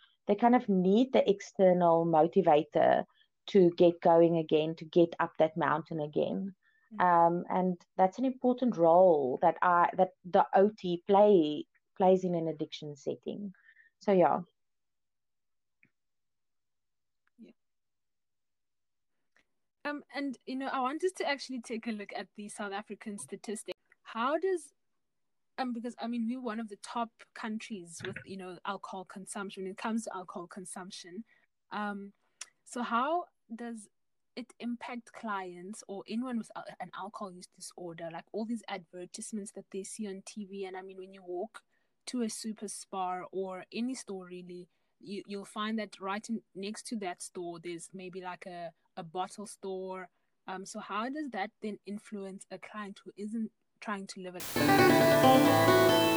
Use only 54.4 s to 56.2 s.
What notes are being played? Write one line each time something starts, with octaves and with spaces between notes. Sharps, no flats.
E2 D3 A4
G4
F#4
E4
E4
D4
C4
D4
A2 E3 E4
F#4
A4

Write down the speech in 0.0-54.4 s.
they kind of need the external motivator to get going again, to get up that mountain again. Um, and that's an important role that I that the OT play plays in an addiction setting. So yeah. Um, and you know, I wanted to actually take a look at the South African statistic. How does um because I mean we're one of the top countries with you know alcohol consumption when it comes to alcohol consumption. Um, so how does it impact clients or anyone with an alcohol use disorder? Like all these advertisements that they see on TV, and I mean when you walk to a SuperSpar or any store really, you you'll find that right in, next to that store there's maybe like a a bottle store. Um, so how does that then influence a client who isn't trying to live a